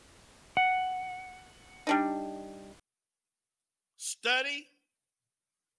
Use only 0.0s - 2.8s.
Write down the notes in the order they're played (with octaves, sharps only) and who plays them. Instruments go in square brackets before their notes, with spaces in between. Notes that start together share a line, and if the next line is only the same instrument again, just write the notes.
[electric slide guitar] F#5
[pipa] G3 D4 D#4